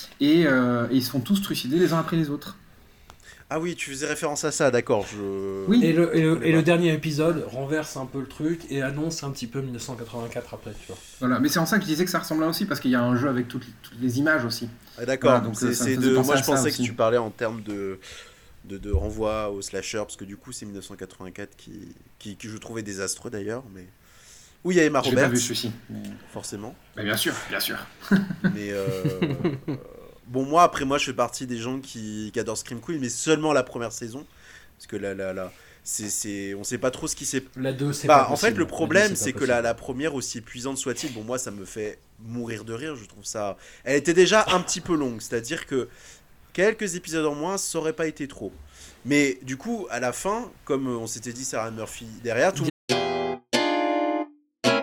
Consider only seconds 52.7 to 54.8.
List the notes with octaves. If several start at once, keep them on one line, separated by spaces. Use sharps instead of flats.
E2 A#2 G4 G#4
D4 D#4 F4 G#4 D5
A3 C4 C#4 E4 A#4 G#5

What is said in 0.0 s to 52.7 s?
et, euh, et ils se font tous trucider les uns après les autres. Ah oui, tu faisais référence à ça, d'accord. Je... Oui. Et le, et le- connais et le pas. dernier épisode renverse un peu le truc et annonce un petit peu 1984 après, tu vois. Voilà, mais c'est en ça que je disais que ça ressemblait aussi, parce qu'il y a un jeu avec toutes, toutes les images aussi. Ah, d'accord, Voilà, donc, c'est euh, de... moi je pensais que aussi. tu parlais en termes de, de, de renvoi au slasher, parce que du coup c'est 1984 qui, qui, qui je trouvais désastreux d'ailleurs, mais... Où il y a Emma J'ai pas Roberts, vu celui-ci. Mais... forcément. mais bien sûr, bien sûr. Mais euh, bon, moi, après, moi, je fais partie des gens qui, qui adorent Scream Queen, mais seulement la première saison. Parce que là, là, là, c'est, c'est, on sait pas trop ce qui s'est. La 2, c'est Bah, pas en fait, le problème, c'est que la, la première, aussi épuisante soit-il, bon, moi, ça me fait mourir de rire. Je trouve ça. Elle était déjà un petit peu longue, c'est-à-dire que quelques épisodes en moins, ça aurait pas été trop. Mais du coup, à la fin, comme on s'était dit, Sarah Murphy derrière, tout le